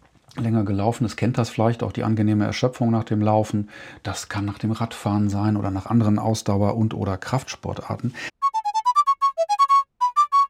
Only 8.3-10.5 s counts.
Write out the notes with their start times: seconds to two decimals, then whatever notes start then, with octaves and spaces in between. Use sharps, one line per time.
8.42 C#6
8.54 A5
8.65 G#5
8.74 A5
8.85 B5
8.96 D6
9.07 C#6
9.22 C#6
9.38 E5
9.49 G#5
9.59 C#6
9.69 C#6
10.01 B5
10.17 D6
10.33 C#6